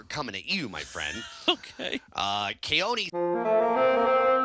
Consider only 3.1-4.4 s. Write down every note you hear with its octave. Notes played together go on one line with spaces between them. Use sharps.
F3
A#3
A3
A#3
C4
A#3
C4